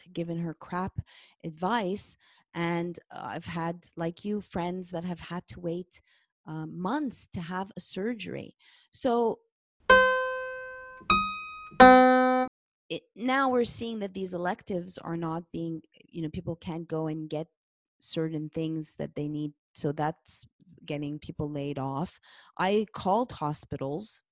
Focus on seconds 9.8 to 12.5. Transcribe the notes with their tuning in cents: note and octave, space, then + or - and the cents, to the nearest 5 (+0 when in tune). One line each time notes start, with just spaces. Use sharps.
C5 -30
D#6 +15
C4 -45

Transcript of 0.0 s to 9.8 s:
giving her crap advice. And uh, I've had, like you, friends that have had to wait uh, months to have a surgery. So